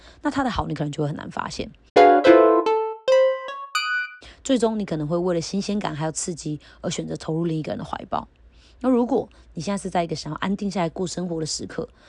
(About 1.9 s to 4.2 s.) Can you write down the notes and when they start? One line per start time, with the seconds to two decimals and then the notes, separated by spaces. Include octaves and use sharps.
1.96 D4 F#4 G#4 B4 C#5 F5
2.24 E4 F4 A4 B4 C5 E5
2.66 A4
3.08 C5 B5
3.48 C#5
3.75 D#6 F#6 D7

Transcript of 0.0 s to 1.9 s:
那他的好你可能就会很难发现。